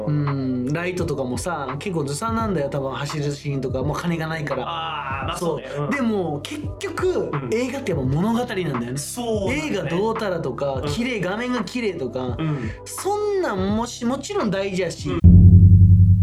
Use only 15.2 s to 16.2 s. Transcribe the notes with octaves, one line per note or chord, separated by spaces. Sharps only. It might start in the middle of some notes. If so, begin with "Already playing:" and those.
G1 F2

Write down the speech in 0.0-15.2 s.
うん。ライトとかもさ結構ずさんなんだよ多分走るシーンとか。もう金がないから。ああ、まあそう。ね。うん。でも結局、ん。映画ってやっぱ物語なんだよね。ね。映画どうたらとかうん。綺麗画面が綺麗とか、うん。そんなんもしもちろん大事やし、うん。